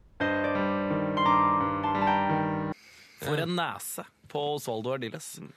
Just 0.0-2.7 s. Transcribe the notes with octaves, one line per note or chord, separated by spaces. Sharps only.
G2 C5 D#5
D5
G3
D#3
C6
G2 A#5 D6
G2
A5 C6
G3
A5
G5 A#5
D#3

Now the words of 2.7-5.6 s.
For en nese på Osvaldo Ardiles.